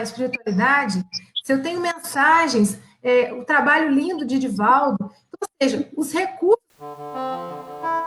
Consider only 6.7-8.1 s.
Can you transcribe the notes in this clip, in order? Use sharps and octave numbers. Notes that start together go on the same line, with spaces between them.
D3
D3
C4
F3
D3
D3
E4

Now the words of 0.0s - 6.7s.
espiritualidade, se eu tenho mensagens, é, o trabalho lindo de Divaldo, ou seja, os recursos